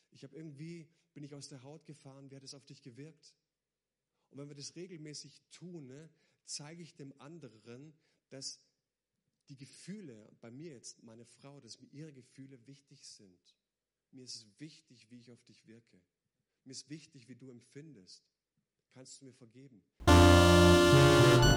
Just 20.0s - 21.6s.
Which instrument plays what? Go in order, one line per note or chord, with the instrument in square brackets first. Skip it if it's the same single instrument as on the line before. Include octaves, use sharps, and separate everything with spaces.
[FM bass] F2 [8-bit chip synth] D4 F4
[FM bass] C#3
B2
[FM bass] G1 [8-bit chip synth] F#6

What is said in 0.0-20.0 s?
Ich habe irgendwie, bin ich aus der Haut gefahren? Wie hat es auf dich gewirkt? Und wenn wir das regelmäßig tun, ne, zeige ich dem anderen, dass die Gefühle, bei mir jetzt, meine Frau, dass mir ihre Gefühle wichtig sind. Mir ist es wichtig, wie ich auf dich wirke. Mir ist wichtig, wie du empfindest. Kannst du mir vergeben?